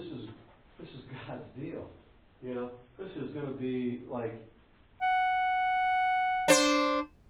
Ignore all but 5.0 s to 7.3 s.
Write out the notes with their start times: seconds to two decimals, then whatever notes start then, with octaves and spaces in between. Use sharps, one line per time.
5.01 F#5
6.48 D4 C5